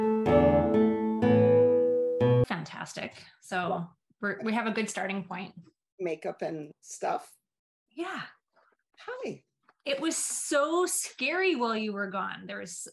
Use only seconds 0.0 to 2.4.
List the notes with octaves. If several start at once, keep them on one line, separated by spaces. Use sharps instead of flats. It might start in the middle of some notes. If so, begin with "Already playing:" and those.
Already playing: A3
E2 D3
A3
A2 E3 B3
B2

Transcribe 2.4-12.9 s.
fantastic. So we're, we have a good starting point. Makeup and stuff. Yeah. Hi. It was so scary while you were gone. There was